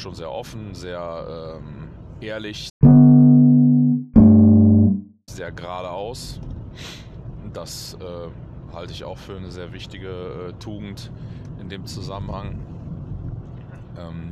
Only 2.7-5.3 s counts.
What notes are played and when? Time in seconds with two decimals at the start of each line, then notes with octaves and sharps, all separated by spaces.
2.83 D3 B3
4.16 G2 A3